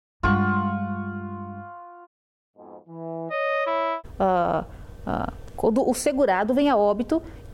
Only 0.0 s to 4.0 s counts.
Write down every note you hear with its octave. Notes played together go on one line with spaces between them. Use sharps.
G2 G#3 F4 F#5 C#6
F2 G#2 B2
E3
C#5 D#5
E4